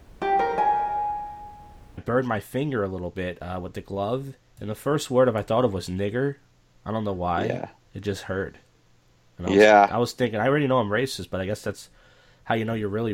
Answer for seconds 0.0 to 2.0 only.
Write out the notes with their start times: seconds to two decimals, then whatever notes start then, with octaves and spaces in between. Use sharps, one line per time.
0.22 G4
0.39 A#4
0.58 G#5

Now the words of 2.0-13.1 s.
burned my finger a little bit uh, with the glove. And the first word of I thought of was nigger. I don't know why. Yeah. It just hurt. And I was, Yeah. I was thinking, I already know I'm racist, but I guess that's how you know you're really